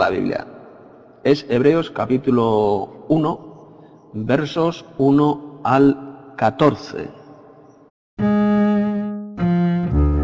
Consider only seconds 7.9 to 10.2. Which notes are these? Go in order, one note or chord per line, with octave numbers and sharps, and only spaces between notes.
G#3
F3
D2